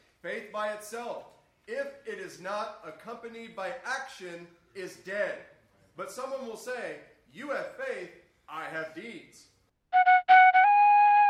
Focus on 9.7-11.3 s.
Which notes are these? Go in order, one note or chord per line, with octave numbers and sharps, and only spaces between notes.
F#5
F#5
F#5
F#5
G#5